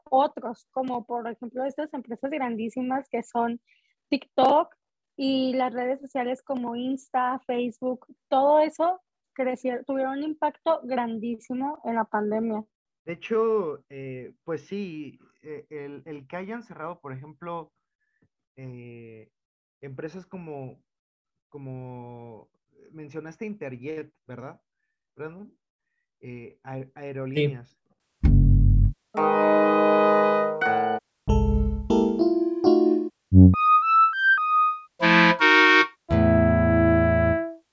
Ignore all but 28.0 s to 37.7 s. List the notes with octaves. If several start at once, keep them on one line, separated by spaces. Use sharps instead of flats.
F#1 G2
D#3 G#3 B4 D#5
A2 F#5
G1 C2 G#3 A4
G#3 A#3 E4 G4 A4 A#4
E4 F4
A3 D#4 F4 F#4
F#2
D#6
E6
G6
D#6
F3 A3 E4
D#4 F#4 A#4
E2 A2 E4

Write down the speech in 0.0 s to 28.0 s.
otros, como por ejemplo estas empresas grandísimas que son TikTok y las redes sociales como Insta, Facebook, todo eso crecieron, tuvieron un impacto grandísimo en la pandemia. De hecho, eh, pues sí, eh, el, el, que hayan cerrado, por ejemplo, eh, empresas como, como mencionaste Interjet, ¿verdad? Brandon? Eh, aerolíneas.